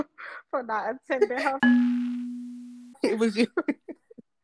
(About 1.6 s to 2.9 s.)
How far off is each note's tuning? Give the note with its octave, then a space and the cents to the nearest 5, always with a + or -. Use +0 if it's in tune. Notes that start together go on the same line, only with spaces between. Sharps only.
B3 -20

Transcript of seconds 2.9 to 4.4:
Funeral. It was you.